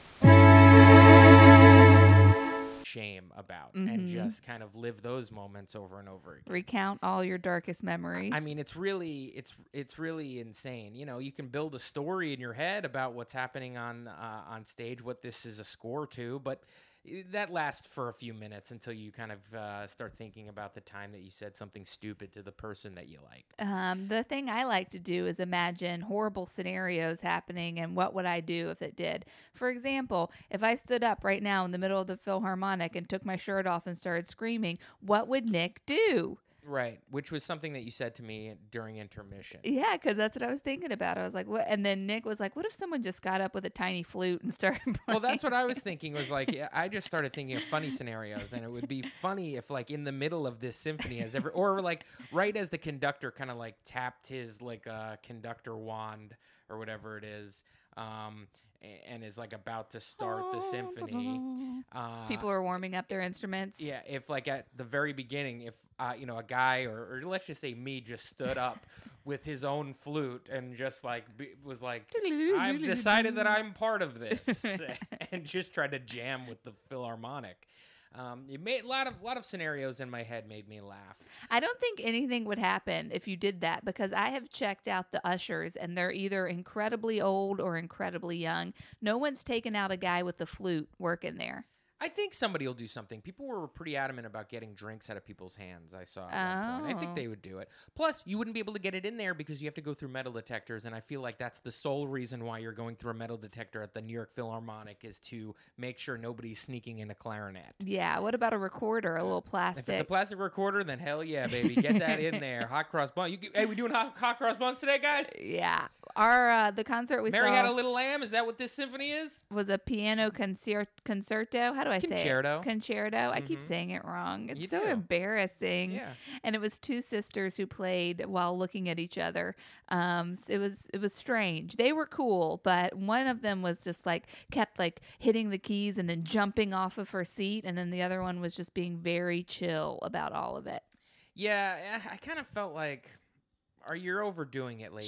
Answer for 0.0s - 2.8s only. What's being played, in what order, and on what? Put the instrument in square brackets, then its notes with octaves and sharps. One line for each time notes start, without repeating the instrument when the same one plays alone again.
[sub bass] G2 [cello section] C#4 E4 A4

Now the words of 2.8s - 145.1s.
shame about, and just kind of live those moments over and over again. Recount all your darkest memories. I mean, it's really it's it's really insane. You know, you can build a story in your head about what's happening on uh, on stage, what this is a score to, but that lasts for a few minutes until you kind of uh, start thinking about the time that you said something stupid to the person that you liked. Um, the thing I like to do is imagine horrible scenarios happening and what would I do if it did. For example, if I stood up right now in the middle of the Philharmonic and took my shirt off and started screaming, what would Nick do? Right, which was something that you said to me during intermission. Yeah, because that's what I was thinking about. I was like, what? And then Nick was like, what if someone just got up with a tiny flute and started playing? Well, that's what I was thinking. Was like I just started thinking of funny scenarios, and it would be funny if, like, in the middle of this symphony, as ever, or like right as the conductor kind of like tapped his like uh, conductor wand or whatever it is, um, and is like about to start the symphony. Uh, People are warming up their instruments. yeah, if like at the very beginning, if uh, you know a guy or, or let's just say me just stood up with his own flute and just like be, was like, I've decided that I'm part of this, and just tried to jam with the Philharmonic. Um, it made a lot of lot of scenarios in my head made me laugh. I don't think anything would happen if you did that because I have checked out the ushers and they're either incredibly old or incredibly young. No one's taken out a guy with the flute working there. I think somebody will do something. People were pretty adamant about getting drinks out of people's hands. I saw at point. I think Oh. they would do it. Plus, you wouldn't be able to get it in there because you have to go through metal detectors, and I feel like that's the sole reason why you're going through a metal detector at the New York Philharmonic is to make sure nobody's sneaking in a clarinet. Yeah, what about a recorder, a little plastic. If it's a plastic? recorder, then hell yeah, baby, get that in there. Hot cross bun. You, hey, we doing hot, hot cross buns today, guys? yeah. Our uh, the concert we Mary saw had a little lamb. Is that what this symphony is? was a piano concert concerto. How do I say Concerto. it? Concerto. I keep saying it wrong. It's You so do. embarrassing. Yeah. And it was two sisters who played while looking at each other. Um, so it was it was strange. They were cool, but one of them was just like kept like hitting the keys and then jumping off of her seat, and then the other one was just being very chill about all of it. Yeah, I I kind of felt like, are you overdoing it, lady?